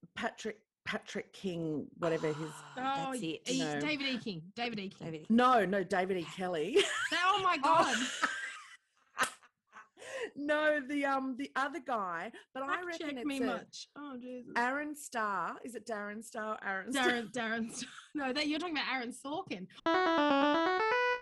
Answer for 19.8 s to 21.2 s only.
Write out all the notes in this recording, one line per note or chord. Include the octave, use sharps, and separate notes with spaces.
E4
F#4
E4
D4
C#4
D4
E4
F#4
A4
B4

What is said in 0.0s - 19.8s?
Patrick Patrick King, whatever his. Oh, that's it. E- No. David E. King. David E. King. David. No, no, David E. Kelley. Oh my god. No, the um the other guy. But I Fact reckon check it's me a- much. Oh Jesus. Aaron Star. Is it Darren Star? Aaron Star. Darren, Darren, no, that you're talking about Aaron Sorkin.